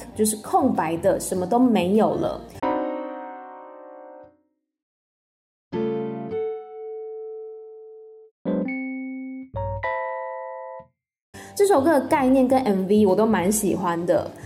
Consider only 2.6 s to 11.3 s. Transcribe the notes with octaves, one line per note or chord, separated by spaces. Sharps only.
C4 D4 D#4 F#4 A#5 B5
C#3 G3 A3 F4 A4
A4 F#5
F#3 G#3 B3 D4 B4 C5
C4 C#7
A#1 G2 C#5 A#5
C5 E5 A5 B5 A#6 B6